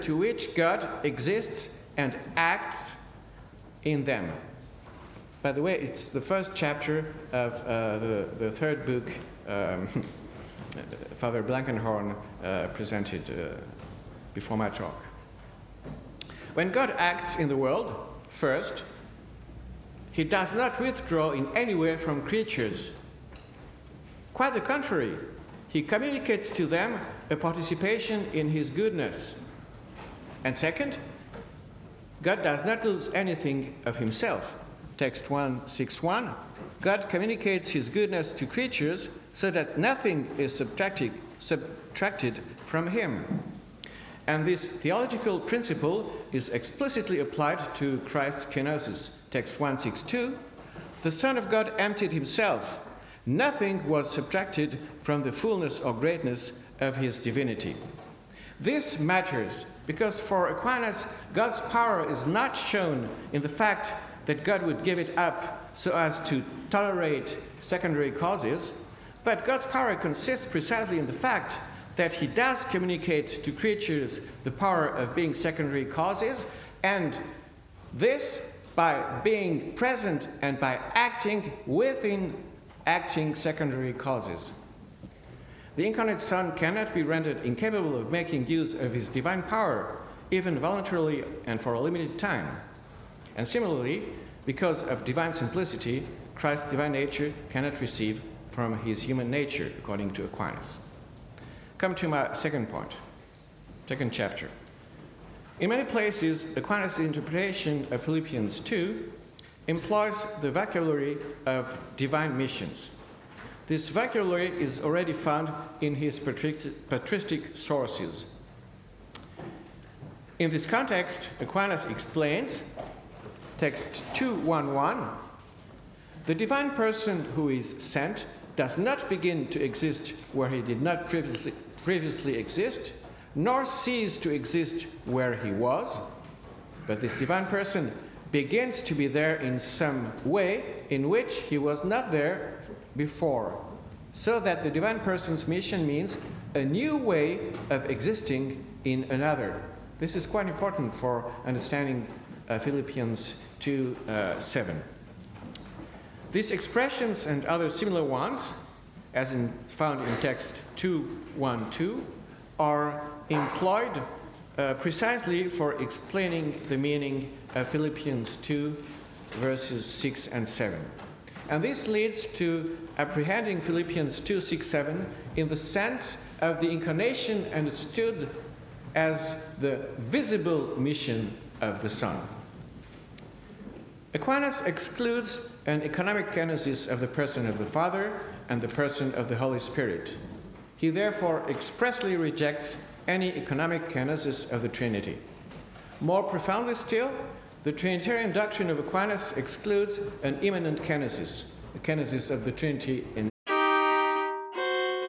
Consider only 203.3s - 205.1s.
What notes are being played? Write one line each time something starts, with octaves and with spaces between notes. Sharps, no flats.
D#4 G4
F#4 C5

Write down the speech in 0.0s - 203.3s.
to which God exists and acts in them. By the way, it's the first chapter of uh, the, the third book um, Father Blankenhorn uh, presented uh, before my talk. When God acts in the world, first, he does not withdraw in any way from creatures. Quite the contrary, he communicates to them a participation in his goodness. And second, God does not lose anything of himself. Text 161 God communicates his goodness to creatures so that nothing is subtracted, subtracted from him. And this theological principle is explicitly applied to Christ's kenosis. Text 162 The Son of God emptied himself Nothing was subtracted from the fullness or greatness of his divinity. This matters because for Aquinas, God's power is not shown in the fact that God would give it up so as to tolerate secondary causes, but God's power consists precisely in the fact that He does communicate to creatures the power of being secondary causes, and this by being present and by acting within acting secondary causes. The incarnate Son cannot be rendered incapable of making use of his divine power, even voluntarily and for a limited time. And similarly, because of divine simplicity, Christ's divine nature cannot receive from his human nature, according to Aquinas. Come to my second point, second chapter. In many places, Aquinas' interpretation of Philippians 2 employs the vocabulary of divine missions. This vocabulary is already found in his patristic sources. In this context, Aquinas explains, text 211, the divine person who is sent does not begin to exist where he did not previously, previously exist, nor cease to exist where he was, but this divine person begins to be there in some way in which he was not there before. So that the divine person's mission means a new way of existing in another. This is quite important for understanding uh, Philippians 2 uh, 7. These expressions and other similar ones, as in, found in text 2 1 2, are employed uh, precisely for explaining the meaning of Philippians 2, verses 6 and 7. And this leads to apprehending Philippians 2, 6, 7 in the sense of the incarnation understood as the visible mission of the Son. Aquinas excludes an economic genesis of the person of the Father and the person of the Holy Spirit. He therefore expressly rejects any economic kenosis of the Trinity. More profoundly still, the Trinitarian doctrine of Aquinas excludes an immanent kenosis, the kenosis of the Trinity in